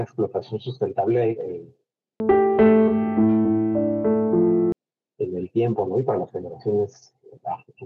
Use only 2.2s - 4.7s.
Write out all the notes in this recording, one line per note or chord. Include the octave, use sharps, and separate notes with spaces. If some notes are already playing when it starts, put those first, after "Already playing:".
Already playing: A3
G4
A3
A3
A2
A2
D4
A3
F3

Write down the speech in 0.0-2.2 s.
explotación sustentable eh,